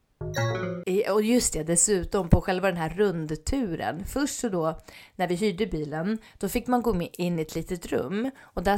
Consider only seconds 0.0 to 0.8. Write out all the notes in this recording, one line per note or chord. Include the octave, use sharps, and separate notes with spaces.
G#1
A#2 C#5 A#6 B6
A1 F#3
F3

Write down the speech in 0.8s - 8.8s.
och just det, dessutom på själva den här rundturen. Först så då, när vi hyrde bilen, då fick man gå in i ett litet rum och där